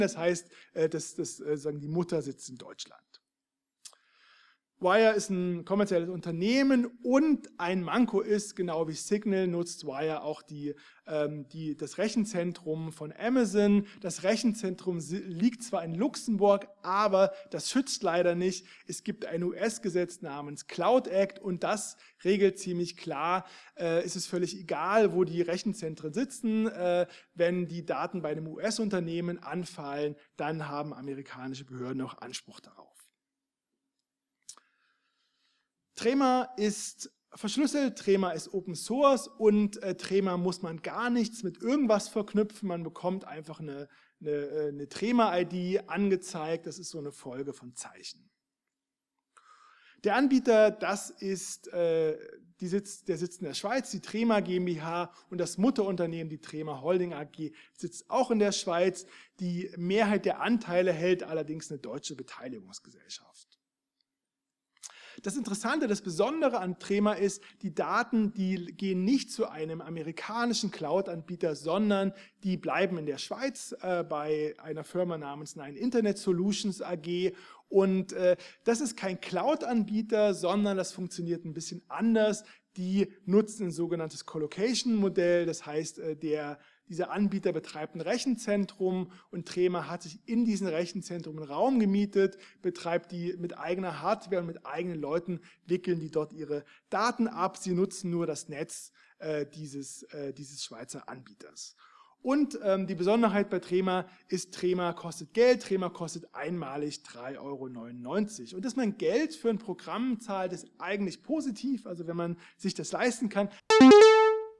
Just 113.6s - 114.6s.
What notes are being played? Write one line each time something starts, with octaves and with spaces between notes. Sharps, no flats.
A4
C4
G#4
A4